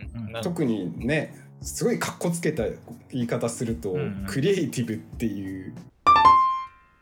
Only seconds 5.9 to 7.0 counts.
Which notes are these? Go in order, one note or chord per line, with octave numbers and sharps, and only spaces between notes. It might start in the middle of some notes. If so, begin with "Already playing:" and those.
D6
A5
C6